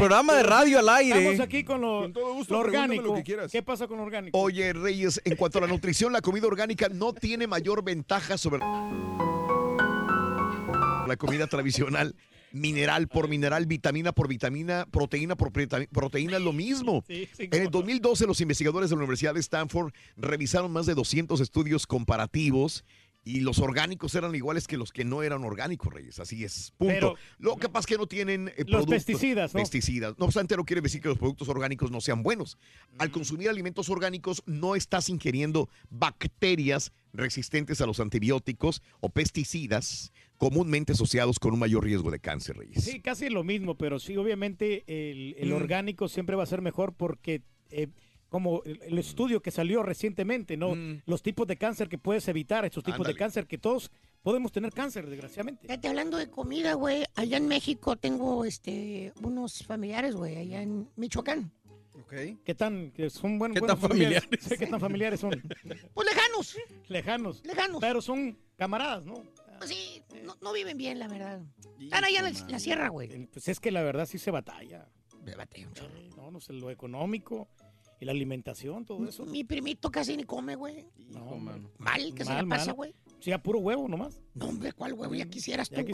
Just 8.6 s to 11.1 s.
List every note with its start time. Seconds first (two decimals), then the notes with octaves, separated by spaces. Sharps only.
8.61 G#3 G#5
8.91 F#2
9.20 E3 B5
9.49 B3 C#6
9.78 G#3 F#6
10.08 F#2 E6
10.38 G#3 C#6
10.68 C#2
10.74 E6
10.82 D6